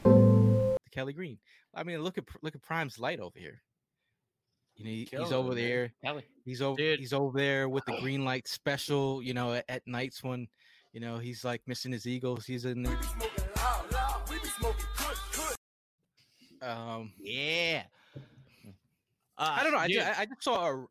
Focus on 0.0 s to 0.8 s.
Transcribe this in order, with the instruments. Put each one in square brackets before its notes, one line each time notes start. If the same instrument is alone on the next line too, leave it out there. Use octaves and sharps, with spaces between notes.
[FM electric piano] A2 G3 B3 A4 C5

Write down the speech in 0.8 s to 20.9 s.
Kelly Green. I mean, look at look at Prime's light over here. You know, he- he's over there. Kelly. He's over. Dude. He's over there with the green light special. You know, at, at nights when you know he's like missing his Eagles. He's in there. Um, Yeah. Uh, I don't know. I just, I just saw a,